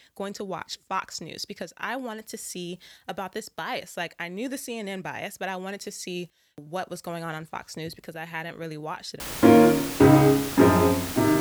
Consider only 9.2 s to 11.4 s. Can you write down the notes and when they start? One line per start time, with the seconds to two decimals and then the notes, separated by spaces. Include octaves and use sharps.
9.43 D#3 A#3 C#4 F4 A#4
10.00 C#2 C#3 G#3 D#4
10.57 F#2 F3 G#3 C4
11.16 C3 D#3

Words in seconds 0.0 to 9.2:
going to watch Fox News because I wanted to see about this bias. Like, I knew the CNN bias, but I wanted to see what was going on on Fox News because I hadn't really watched it.